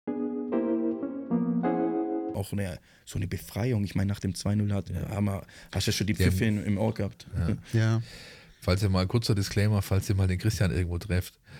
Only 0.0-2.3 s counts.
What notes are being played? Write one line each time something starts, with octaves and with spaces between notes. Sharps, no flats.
B3 D4 G#4
A#3 E4 G4 A#4 C5
C#4
F3 A#3 B3
C#4 E4 G#4 C5 F#5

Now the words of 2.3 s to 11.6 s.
Auch eine, so eine Befreiung. Ich meine, nach dem 2-0 hat, haben wir, hast du ja schon die Pfiffe im, im Ohr gehabt. Ja. Falls ihr mal, kurzer Disclaimer, falls ihr mal den Christian irgendwo trefft,